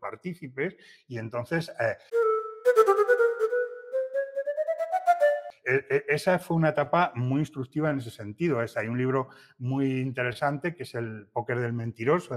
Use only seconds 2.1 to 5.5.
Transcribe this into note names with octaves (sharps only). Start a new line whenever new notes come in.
A#4
A4
B4
A4
G4
G#4
B4
A#4
A4
B4
C5
C#5
C#5
D5
D#5
E5
E5
F#5
F5
D5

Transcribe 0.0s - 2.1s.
partícipes, y entonces eh,